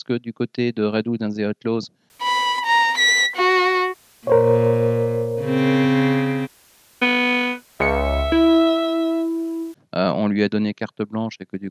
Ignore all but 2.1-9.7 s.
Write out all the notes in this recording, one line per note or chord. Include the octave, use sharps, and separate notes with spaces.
B5
A#5
B6
F#4
A#2 A#4 C5 C#5
C#3 C4
B3
C#2 E5 C#7
E4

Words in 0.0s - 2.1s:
que du côté de Redwood and the Outlaws,